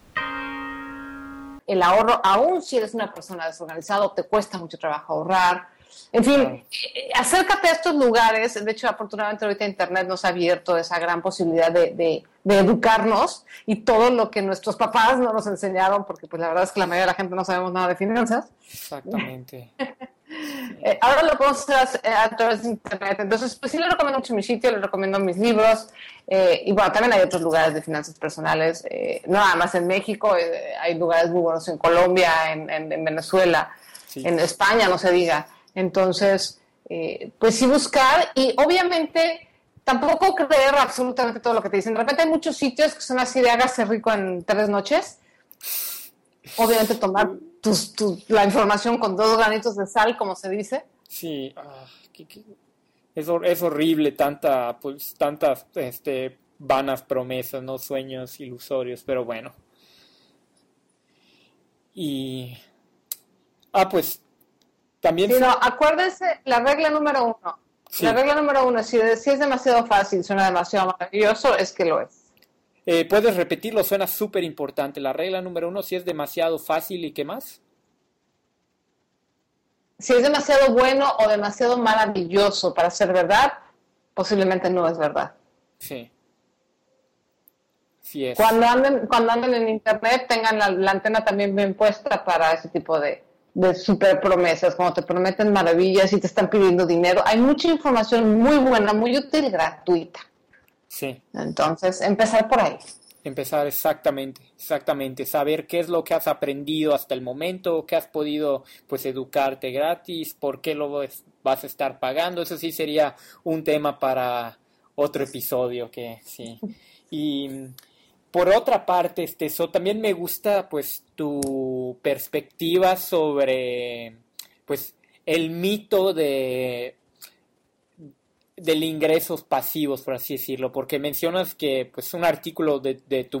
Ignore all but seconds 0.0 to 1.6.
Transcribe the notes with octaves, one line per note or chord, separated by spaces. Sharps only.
C#4 A#4 C5 D#5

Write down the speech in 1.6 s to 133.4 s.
el ahorro, aun si eres una persona desorganizada, te cuesta mucho trabajo ahorrar. En fin, eh, acércate a estos lugares. De hecho, afortunadamente ahorita Internet nos ha abierto esa gran posibilidad de, de, educarnos y todo lo que nuestros papás no nos enseñaron, porque pues la verdad es que la mayoría de la gente no sabemos nada de finanzas. Exactamente. Eh, ahora lo podemos hacer a, través de Internet. Entonces, pues sí le recomiendo mucho mi sitio, le recomiendo mis libros. Eh, y bueno, también hay otros lugares de finanzas personales. no nada más en México, hay lugares muy buenos en Colombia, en, en, Venezuela, en España, no se diga. Entonces, eh, pues sí buscar y obviamente tampoco creer absolutamente todo lo que te dicen. De repente hay muchos sitios que son así de hágase rico en tres noches. Obviamente tomar la información con dos granitos de sal, como se dice. Sí, ah, Es, es, horrible tanta, pues, tantas este, vanas promesas, no sueños ilusorios, pero bueno. Y... Ah, pues también. no, acuérdense, la regla número uno. La regla número uno, si, si, es demasiado fácil, suena demasiado maravilloso, es que lo es. Eh, Puedes repetirlo, suena súper importante. La regla número uno, si es demasiado fácil y qué más. Si es demasiado bueno o demasiado maravilloso para ser verdad, posiblemente no es verdad. Sí. Sí es. Cuando anden, cuando anden en internet, tengan la antena también bien puesta para ese tipo de, de super promesas, cuando te prometen maravillas y te están pidiendo dinero. Hay mucha información muy buena, muy útil, gratuita. Sí. Entonces, empezar por ahí. Empezar exactamente, exactamente, saber qué es lo que has aprendido hasta el momento, qué has podido pues educarte gratis, por qué lo vas a estar pagando, eso sí sería un tema para otro episodio que sí. Y por otra parte, este, eso también me gusta pues tu perspectiva sobre pues el mito de del ingresos pasivos, por así decirlo, porque mencionas que, pues, un artículo de, de, tu